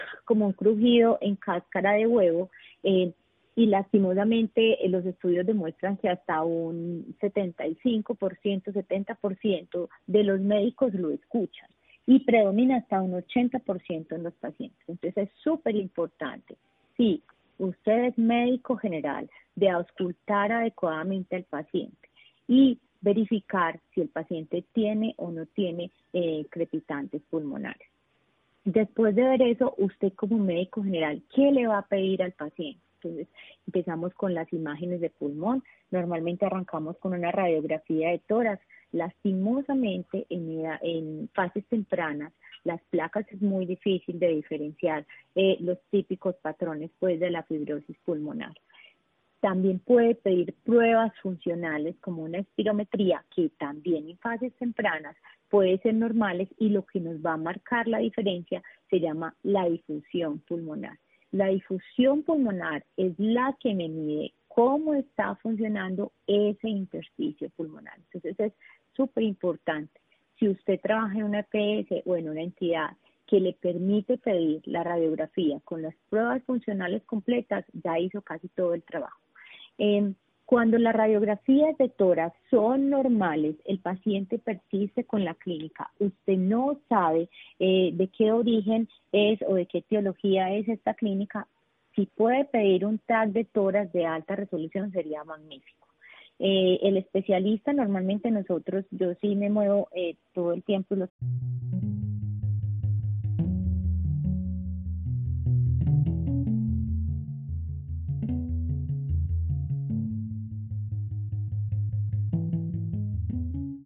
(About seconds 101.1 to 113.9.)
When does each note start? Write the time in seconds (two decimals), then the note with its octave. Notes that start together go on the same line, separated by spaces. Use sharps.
101.21 B2
101.42 B2
101.62 B2
101.73 F#3
101.82 G#2 G#3
102.02 G#2
102.22 G#2
102.43 G#2
102.63 G#2
102.83 G#2
103.03 G#2
103.24 G#2
103.39 E3
103.44 E2 F#3
103.63 E2
103.84 E2
104.05 D3
104.24 E2 F#3
104.44 E2
104.65 E2
104.85 E2
105.06 B2
105.25 E2
105.46 B2
105.66 E2
105.81 E3
105.86 B2 D3
106.06 E2 E3
106.26 B2 C#4
106.47 B2 A3
106.67 E2
106.87 E2
107.08 C#3
107.28 C#3
107.48 E2
107.68 C#3
107.88 E2
108.08 C#3
108.22 A3
108.28 E2 B3
108.49 E2
108.69 C#3
108.89 C#3
109.09 E2
109.29 E2
109.49 C#3
109.70 C#3
109.90 G#2 A3
110.10 G#2
110.30 G#2
110.51 G#2
110.70 G#2
110.91 G#2
111.11 G#2
111.32 G#2
111.52 G#2
111.72 G#2
111.92 G#2
112.12 G#2
112.32 G#2 E3
112.52 G#2 E3
112.73 G#2 E3
112.93 G#2 G#3
113.13 E2
113.30 A3
113.33 E2 B3
113.54 C#3 C#4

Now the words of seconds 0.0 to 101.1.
como un crujido en cáscara de huevo. Eh, y lastimosamente eh, los estudios demuestran que hasta un 75%, 70% de los médicos lo escuchan y predomina hasta un 80% en los pacientes. Entonces es súper importante. Sí, usted es médico general, de auscultar adecuadamente al paciente y verificar si el paciente tiene o no tiene eh, crepitantes pulmonares. Después de ver eso, usted como médico general, ¿qué le va a pedir al paciente? Entonces, empezamos con las imágenes de pulmón. Normalmente arrancamos con una radiografía de tórax. Lastimosamente, en, en fases tempranas, las placas es muy difícil de diferenciar eh, los típicos patrones pues de la fibrosis pulmonar. También puede pedir pruebas funcionales como una espirometría que también en fases tempranas puede ser normales y lo que nos va a marcar la diferencia se llama la difusión pulmonar. La difusión pulmonar es la que me mide cómo está funcionando ese intersticio pulmonar. Entonces es súper importante si usted trabaja en una EPS o en una entidad que le permite pedir la radiografía con las pruebas funcionales completas, ya hizo casi todo el trabajo. Em, cuando las radiografías de tórax son normales, el paciente persiste con la clínica. Usted no sabe eh, de qué origen es o de qué etiología es esta clínica. Si puede pedir un tag de tórax de alta resolución sería magnífico. Eh, el especialista, normalmente nosotros, yo sí me muevo eh, todo el tiempo y los